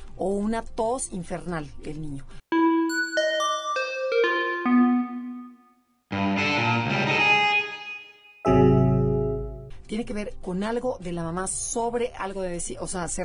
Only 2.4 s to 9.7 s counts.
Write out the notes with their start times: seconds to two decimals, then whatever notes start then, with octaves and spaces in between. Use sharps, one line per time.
2.52 E4
2.89 F#6
3.17 D#5
3.40 D6
3.76 C5
4.12 A#4
4.24 F4
4.66 B3
6.12 G2
6.37 D4 A4
6.58 A#2
6.86 C#2 G3
7.07 D#4 A4
7.19 G#4
8.45 G#1 C3 F#3 G#4 E5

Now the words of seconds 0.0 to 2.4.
o una tos infernal el niño